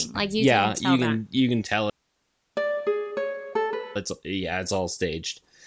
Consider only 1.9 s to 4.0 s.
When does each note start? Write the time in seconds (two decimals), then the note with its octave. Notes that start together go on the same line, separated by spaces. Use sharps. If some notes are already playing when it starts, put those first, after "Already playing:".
2.57 D5
2.87 G#4
3.17 C#5
3.55 A4
3.73 B4